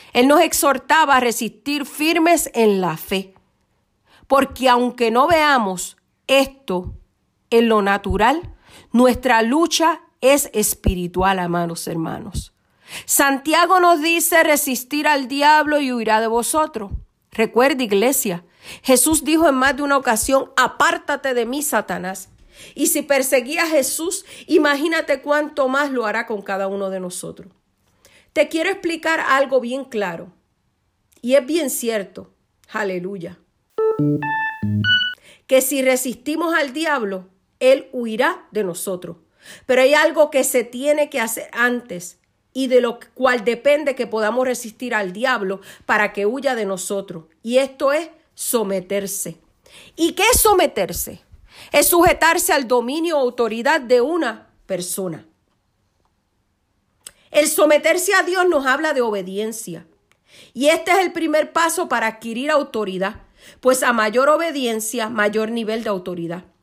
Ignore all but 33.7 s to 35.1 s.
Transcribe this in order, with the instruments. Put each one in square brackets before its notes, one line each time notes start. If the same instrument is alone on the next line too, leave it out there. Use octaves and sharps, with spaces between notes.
[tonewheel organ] A4
D3
A5
G#2
F#6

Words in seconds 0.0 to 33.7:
él nos exhortaba a resistir firmes en la fe. Porque aunque no veamos esto en lo natural, nuestra lucha es espiritual, amados hermanos. Santiago nos dice resistir al diablo y huirá de vosotros. Recuerda, iglesia, Jesús dijo en más de una ocasión, apártate de mí, Satanás. Y si perseguía a Jesús, imagínate cuánto más lo hará con cada uno de nosotros. Te quiero explicar algo bien claro. Y es bien cierto, aleluya,